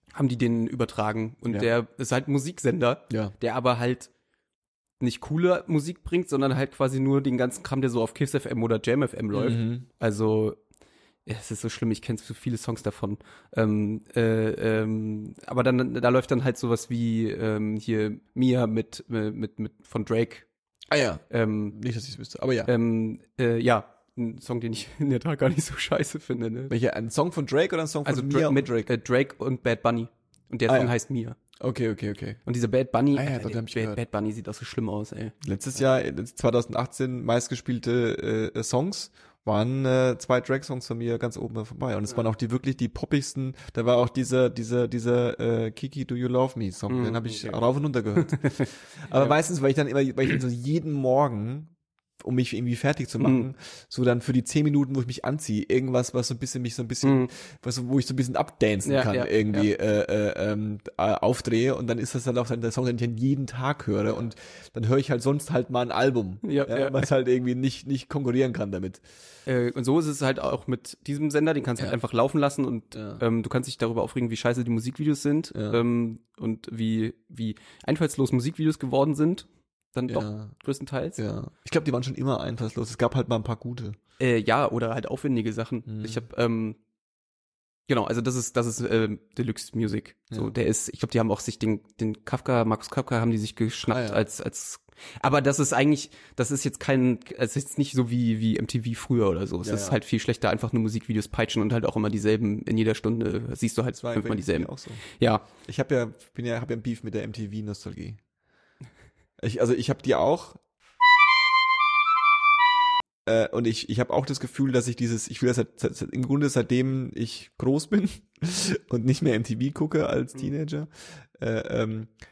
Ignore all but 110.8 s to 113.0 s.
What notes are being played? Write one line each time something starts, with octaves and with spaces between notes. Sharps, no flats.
B5
D6
C6
C6
C6
D6
E6
C6
D6
D6
B5